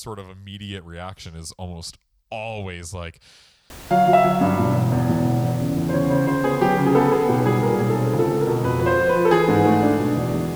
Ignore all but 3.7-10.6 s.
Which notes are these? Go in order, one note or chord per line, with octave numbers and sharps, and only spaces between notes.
F#3 F5
F#3 F5
E5
F#3
G2
E1
E2
E2
E1
E2
E2
C#3
E2
C5
C#3 C#5
C#3 C5
C#3 C5
B3 G#4
F#3 G4
C#3
G#4
B3 A4
B3 G#4
B1 G4
G3 G#4
A#2 A#4
B1 G#4
A4
C4 G#4
C#2
A4
G#3
A#4
B2
F2 B4
F3 B4
C5
F3
B4
F3
A4
E3 G#4
G#2
A3
D4
B2
E2
G#3